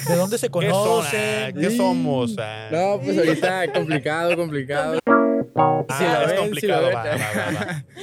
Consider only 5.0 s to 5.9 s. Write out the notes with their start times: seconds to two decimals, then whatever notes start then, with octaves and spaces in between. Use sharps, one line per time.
5.07 A#3 C#4 E4
5.56 B2 D#3 C#5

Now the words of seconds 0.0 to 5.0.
de dónde se ¿Qué, son, ah? conocen. ¿Qué somos? ah? No, pues ahorita complicado, complicado.